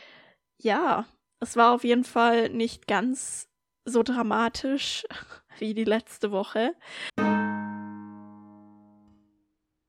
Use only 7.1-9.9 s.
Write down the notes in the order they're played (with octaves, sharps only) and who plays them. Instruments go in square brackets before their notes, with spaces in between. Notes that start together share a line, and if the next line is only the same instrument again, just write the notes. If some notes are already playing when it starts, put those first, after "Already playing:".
[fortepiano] G#2 [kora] D#4 A4 D#5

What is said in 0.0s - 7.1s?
Ja, es war auf jeden Fall nicht ganz so dramatisch wie die letzte Woche.